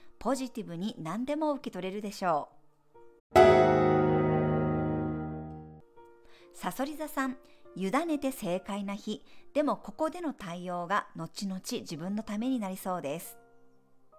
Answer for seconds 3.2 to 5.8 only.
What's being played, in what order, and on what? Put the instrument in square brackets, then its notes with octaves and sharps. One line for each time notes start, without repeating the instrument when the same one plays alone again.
[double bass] D#2 D#3 [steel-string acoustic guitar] G#2 F#4 [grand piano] G#4 E5 F#5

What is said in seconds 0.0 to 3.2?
ポジティブに何でも受け取れるでしょ